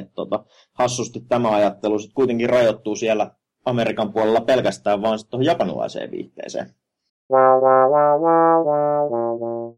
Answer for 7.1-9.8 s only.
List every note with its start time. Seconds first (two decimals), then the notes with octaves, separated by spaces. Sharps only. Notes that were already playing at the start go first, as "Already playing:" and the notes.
7.31 C3
7.61 C3
7.91 D3
8.21 E3
8.65 D3
9.10 A#2
9.39 A#2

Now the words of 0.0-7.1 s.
Et, tota, hassusti tämä ajattelu sitten kuitenkin rajoittuu siellä Amerikan puolella pelkästään vaan tuohon japanilaiseen viihteeseen.